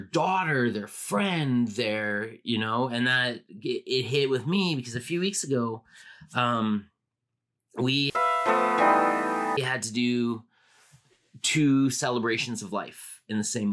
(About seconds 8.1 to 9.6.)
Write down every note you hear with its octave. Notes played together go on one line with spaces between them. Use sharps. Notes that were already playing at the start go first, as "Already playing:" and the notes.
B4 E5 F5
F3 A3 B3 A4
E3 G3 D#4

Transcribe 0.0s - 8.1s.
daughter their friend their you know and that it hit with me because a few weeks ago um we